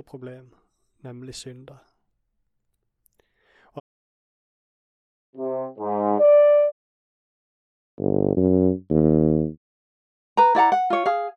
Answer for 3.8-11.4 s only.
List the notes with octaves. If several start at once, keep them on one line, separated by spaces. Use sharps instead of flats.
C3
G#2
D5
G1
F#2
D#2
B4 A#5
E4 D5 F#5 A#5
F#5
F4 C#5
G#4 F5